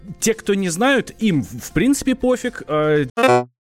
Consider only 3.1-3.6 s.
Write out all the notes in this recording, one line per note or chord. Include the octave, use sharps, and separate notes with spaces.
A#3
C4
B2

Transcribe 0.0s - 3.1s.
те, кто не знают, им, в принципе, по пофиг. Э,